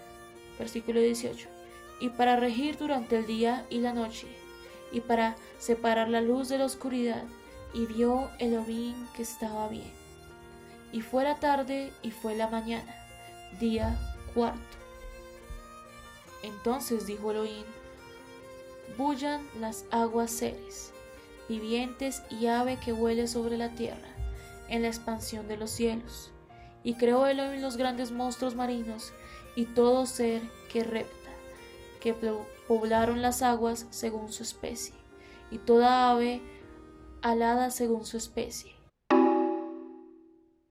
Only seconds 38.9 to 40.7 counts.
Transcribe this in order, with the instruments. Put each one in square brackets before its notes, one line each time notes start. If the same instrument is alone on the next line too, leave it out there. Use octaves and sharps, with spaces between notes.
[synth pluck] C4 E4 F#4 G4 D5 G#5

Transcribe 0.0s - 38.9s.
Versículo 18. Y para regir durante el día y la noche, y para separar la luz de la oscuridad, y vio Elohim que estaba bien. Y fue la tarde y fue la mañana, día cuarto. Entonces dijo Elohim, bullan las aguas seres, vivientes y ave que huele sobre la tierra, en la expansión de los cielos. Y creó Elohim los grandes monstruos marinos y todo ser que repta, que poblaron las aguas según su especie, y toda ave alada según su especie.